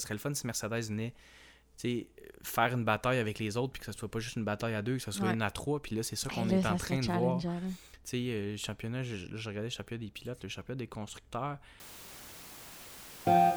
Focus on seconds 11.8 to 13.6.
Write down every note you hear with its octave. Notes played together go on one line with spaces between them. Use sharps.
F3 G5